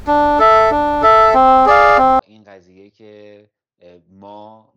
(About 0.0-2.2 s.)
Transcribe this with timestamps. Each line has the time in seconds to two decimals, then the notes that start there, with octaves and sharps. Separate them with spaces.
0.07 D4
0.39 A4 E5
0.71 D4
1.02 A4 E5
1.34 C4
1.66 G#4 D5 F5
1.98 C4